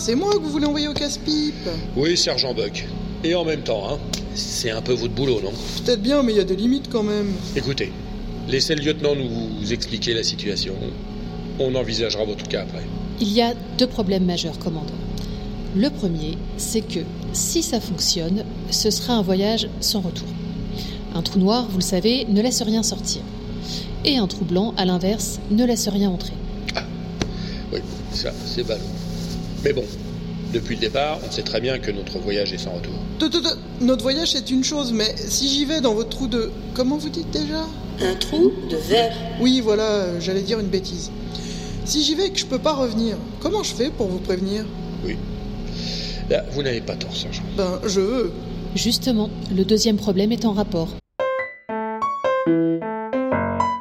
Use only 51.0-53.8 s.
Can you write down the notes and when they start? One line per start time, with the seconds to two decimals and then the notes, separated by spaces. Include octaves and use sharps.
51.20 C5
51.39 B6
51.69 A3
52.02 C#6
52.24 C5
52.46 E3
52.81 A3
53.13 C4
53.32 F#1
53.60 B5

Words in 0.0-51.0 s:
C'est moi que vous voulez envoyer au casse-pipe. Oui, sergent Buck. Et en même temps, hein, c'est un peu votre boulot, non? Peut-être bien, mais il y a des limites quand même. Écoutez, laissez le lieutenant nous expliquer la situation. On envisagera votre cas après. Il y a deux problèmes majeurs, commandant. Le premier, c'est que si ça fonctionne, ce sera un voyage sans retour. Un trou noir, vous le savez, ne laisse rien sortir. Et un trou blanc, à l'inverse, ne laisse rien entrer. Ça, c'est ballot. Mais bon, depuis le départ, on sait très bien que notre voyage est sans retour. Notre voyage c'est une chose, mais si j'y vais dans votre trou de... Comment vous dites déjà? Un trou de verre. Oui, voilà, j'allais dire une bêtise. Si j'y vais et que je peux pas revenir, comment je fais pour vous prévenir? Oui. Là, vous n'avez pas tort, sergent. Ben, je veux. Justement, le deuxième problème est en rapport.